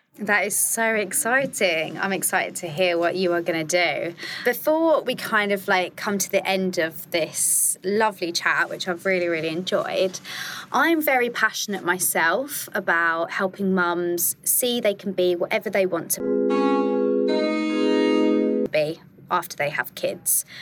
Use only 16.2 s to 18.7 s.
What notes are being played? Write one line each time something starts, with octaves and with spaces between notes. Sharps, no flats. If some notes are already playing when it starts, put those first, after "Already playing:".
Already playing: G#3 C4 F4 G#4 B4
G#3 C#4
C4 F4 G#4 B4
A3 D#4
C4 F4 G#4 B4
A3
B4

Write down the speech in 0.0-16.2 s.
that is so exciting. I'm excited to hear what you are going to do. Before we kind of like come to the end of this lovely chat, which I've really, really enjoyed, I'm very passionate myself about helping mums see they can be whatever they want to